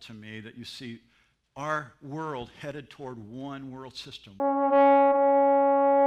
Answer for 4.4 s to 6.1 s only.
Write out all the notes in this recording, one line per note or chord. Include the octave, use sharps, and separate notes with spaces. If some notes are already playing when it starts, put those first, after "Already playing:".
Already playing: C#4
C#4
C#4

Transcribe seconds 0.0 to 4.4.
to me that you see our world headed toward one world system,